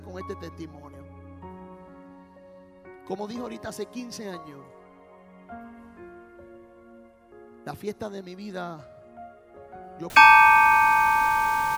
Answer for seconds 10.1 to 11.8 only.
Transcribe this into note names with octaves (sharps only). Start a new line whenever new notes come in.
A5 A#5 D6 G6 C#7 D#7